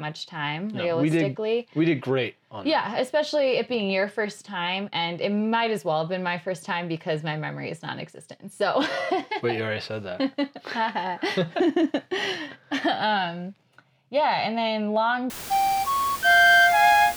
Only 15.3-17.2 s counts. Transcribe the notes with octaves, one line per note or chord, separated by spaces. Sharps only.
G5
C#6
F5 G6
G#5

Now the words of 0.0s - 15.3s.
much time no, realistically. we did we did great on that. Yeah, especially it being your first time, and it might as well have been my first time because my memory is non-existent. So, Wait, you already said that. um, yeah, and then long